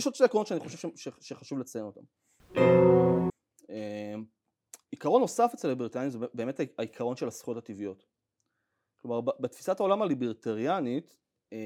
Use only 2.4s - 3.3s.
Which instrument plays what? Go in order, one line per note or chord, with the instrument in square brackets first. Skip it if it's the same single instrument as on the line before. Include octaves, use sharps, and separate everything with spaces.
[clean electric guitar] F2 [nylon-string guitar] B2 C5 D#5 [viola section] F#3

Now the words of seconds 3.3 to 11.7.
אה, עיקרון נוסף אצל הליברטריאנים זה באמת העיקרון של הזכויות הטבעיות. כלומר, בתפיסת העולם הליברטריאנית, אה,